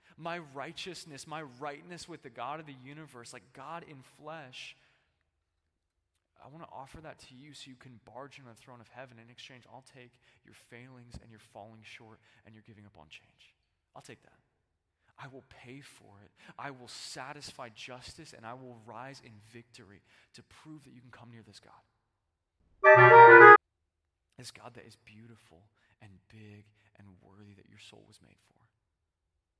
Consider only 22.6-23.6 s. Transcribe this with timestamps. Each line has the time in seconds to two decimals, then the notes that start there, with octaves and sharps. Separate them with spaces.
22.84 G4 D#5 A5 D6
22.96 B2 G3
23.10 A#4
23.28 F4 B4
23.40 G#4